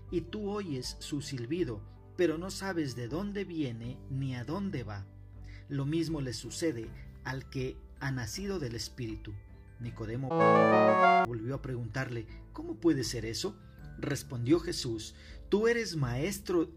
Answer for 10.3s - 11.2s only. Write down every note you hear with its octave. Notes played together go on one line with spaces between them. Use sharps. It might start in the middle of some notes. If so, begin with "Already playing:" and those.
Already playing: E3
A2 C#5
D5
F#3 D#5
C#5
F5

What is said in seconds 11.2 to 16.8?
volvió a preguntarle, ¿cómo puede ser eso? Respondió Jesús, ¿tú eres maestro